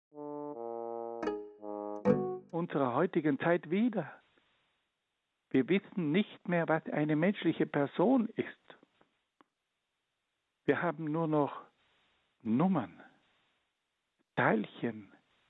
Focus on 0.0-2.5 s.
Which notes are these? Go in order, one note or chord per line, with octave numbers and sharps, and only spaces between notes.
D3
A#2
D#4 G#4
G#2
G2 B2 D3 F#4